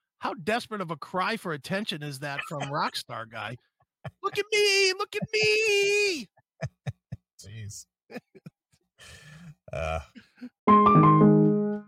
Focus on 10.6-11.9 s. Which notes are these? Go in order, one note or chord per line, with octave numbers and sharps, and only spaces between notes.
G#3 C6
D6
D#3
C6
G#3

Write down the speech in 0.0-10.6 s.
how desperate of a cry for attention is that from rockstar guy look at me look at me Jeez. uh,